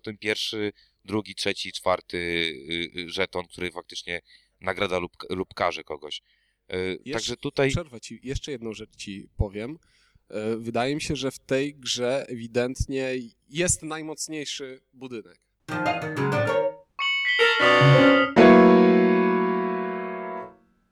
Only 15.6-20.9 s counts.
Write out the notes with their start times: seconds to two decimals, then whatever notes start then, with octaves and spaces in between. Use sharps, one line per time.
15.68 D#3 F3
15.86 E2 D#5 F5
16.02 D#3
16.16 C#3 F#3 G#3
16.32 A2 D4
16.45 D#3 A#4 C#5
16.99 C#6 C#7 F#7
17.25 B6 C7 G7
17.39 A4 A#4 F6
17.59 F2 B2 D4 D#6 B6
17.81 C#3
17.94 C#4 C5
18.36 F#3 A3 A#3 E4 B4 C#5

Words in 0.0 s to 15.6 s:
ten pierwszy, drugi, trzeci, czwarty yy, żeton, który faktycznie nagrada lub, lub karze kogoś. Jeszcze- Także tutaj... Przerwę ci, jeszcze jedną rzecz ci powiem. E, Wydaje mi się, że w tej grze ewidentnie jest najmocniejszy budynek,